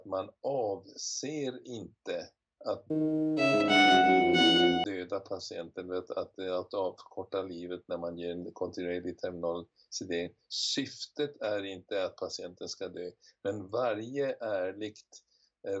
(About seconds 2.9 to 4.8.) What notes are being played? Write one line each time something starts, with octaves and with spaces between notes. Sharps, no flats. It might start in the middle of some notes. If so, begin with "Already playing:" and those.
Already playing: D#3
C#3 E5
G#2
G2 F#5
F#2
F#2
F2
E2 F#5
F2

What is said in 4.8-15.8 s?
döda patienten, att, att, att avkorta livet när man ger en kontinuerlig terminal sedering. Syftet är inte att patienten ska dö, men varje ärligt eh,